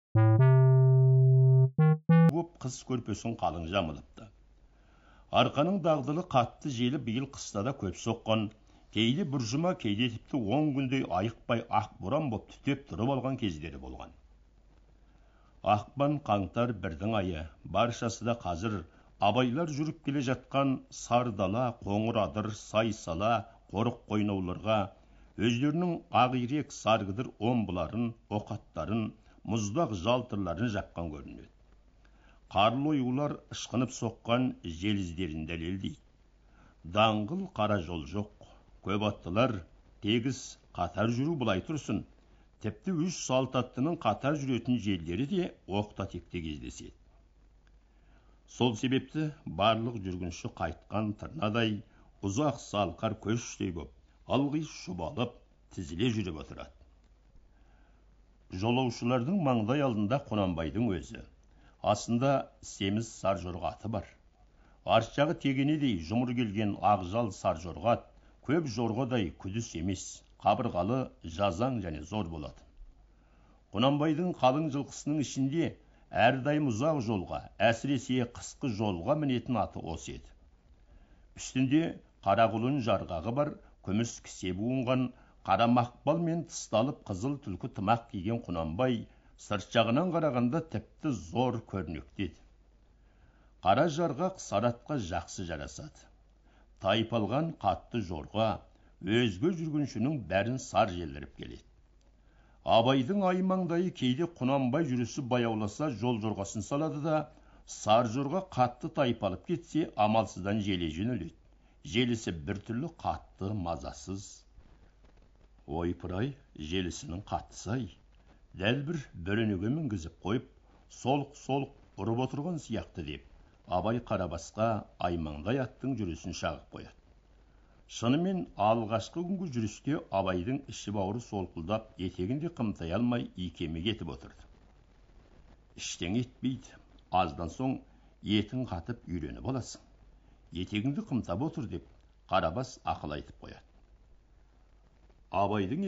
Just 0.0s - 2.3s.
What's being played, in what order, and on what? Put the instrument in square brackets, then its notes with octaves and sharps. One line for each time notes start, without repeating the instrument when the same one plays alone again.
[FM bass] A2
C3
D#3
E3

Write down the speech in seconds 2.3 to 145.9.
боп қыс көрпесін қалың жамылыпты. Арқаның дағдылы қатты желі биыл қыста да көп соққан. Кейде жұма кейде тіпті он күндей айықпай ақ боран боп түтеп тұрып алған кездері болған. Ақпан қаңтар бірдің айы. Баршасы да қазір абайлар жүріп келе жатқан сар дала қоңыр адыр сай сала қорық қойнауларға өздерінің ақирек саргідір омбыларын оқаттарын мұздақ жалтырларын жапқан көрінеді. Қарлы оюлар ышқынып соққан жел іздерін дәлелдейді. Даңғыл қара жол жоқ көп аттылар тегіс қатар жүру былай тұрсын. Тіпті үш салт аттының қатар жүретін жерлері де оқта текте кездеседі. Сол себепті барлық жүргінші қайтқан тырнадай ұзақ салқар көштей боп ылғи шұбалып тізіле жүріп отырады. Жолаушылардың маңдай алдында құнанбайдың өзі. Астында семіз саржорға аты бар. Арт жағы тегенедей жұмыр келген ақжал саржорға көп жорғадай күдіс емес қабырғалы жазаң және зор болатын. Құнанбайдың қалың жылқысының ішінде әрдайым ұзақ жолға әсіресе қысқы жолға мінетін аты осы еді. Үстінде қара құлын жарғағы бар күміс кісе буынған қара мақпал мен тысталып қызыл түлкі тымақ киген құнанбай сырт жағынан қарағанда тіпті зор көрнекті еді. Қара жарғақ саратқа жақсы жарасады. Тайпалған қатты жорға өзге жүргіншінің бәрін сар желдіріп келеді. Абайдың аймаңдайы кейде құнанбай жүрісі баяуласа жол жорғасын салады да сар жорға қатты тайпалып кетсе амалсыздан желе жөнеледі. Желісі біртүрлі қатты мазасыз. Ойпыр-ай желісінің қаттысы-ай дәл бір бөренеге мінгізіп қойып солқ солқ! ұрып отырған сияқты деп. Абай қарабасқа аймаңдай аттың жүрісін шағып қояды. Шынымен алғашқы күнгі жүрісте абайдың іші бауыры солқылдап етегін де қымтай алмай икемі кетіп отырды. Іштеңе етпейді аздан соң етің қатып үйреніп аласың. Етегіңді қымтап отыр деп қарабас ақыл айтып қояды. Абайдың